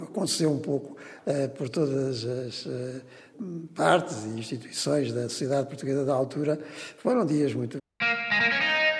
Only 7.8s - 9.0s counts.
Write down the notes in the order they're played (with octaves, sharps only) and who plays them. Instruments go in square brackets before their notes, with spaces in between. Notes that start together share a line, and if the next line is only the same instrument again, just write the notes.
[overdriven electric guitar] A#3
G#3
A#3
C#4
D#4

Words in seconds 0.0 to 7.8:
aconteceu um pouco eh, por todas as eh, partes e instituições da sociedade portuguesa da altura, foram dias muito,